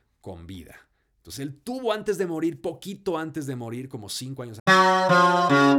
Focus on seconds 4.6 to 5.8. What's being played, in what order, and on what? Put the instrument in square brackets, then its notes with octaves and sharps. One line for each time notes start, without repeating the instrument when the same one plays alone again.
[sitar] F#3
F3
C#3